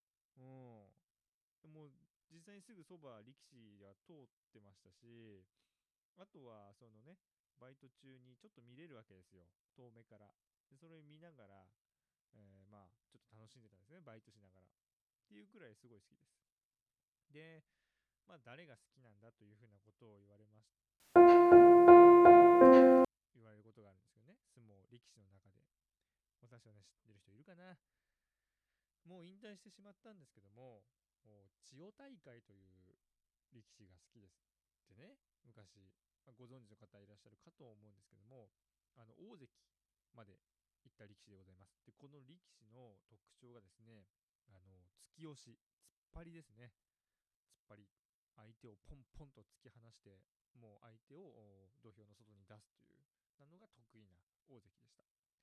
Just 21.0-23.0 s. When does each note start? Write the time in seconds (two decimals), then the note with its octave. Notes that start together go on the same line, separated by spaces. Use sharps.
21.16 F4
21.52 F4
21.88 F4
22.25 F4
22.61 C4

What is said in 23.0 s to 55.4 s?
言われることがあるんですけどね。相撲力士の中で。私はね知ってる人いるかな。もう引退してしまったんですけどもも千代大会という力士が好きですってね。昔、まあご存知の方いらっしゃるかと思うんですけどもあの大関まで行った力士でございます。でこの力士の特徴がですねあの突き押し突っ張りですね。突っ張り相手をポンポンと突き放してもう相手を土俵の外に出すというなのが得意な大関でした。